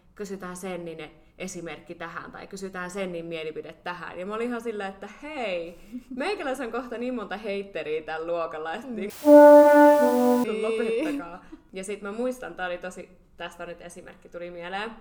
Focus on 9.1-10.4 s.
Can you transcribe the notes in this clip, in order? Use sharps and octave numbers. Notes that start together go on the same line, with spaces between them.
D4
D4
B3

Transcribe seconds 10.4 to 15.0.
niin lopettakaa. Ja sitten mä muistan, tää oli tosi, tästä nyt esimerkki tuli mieleen.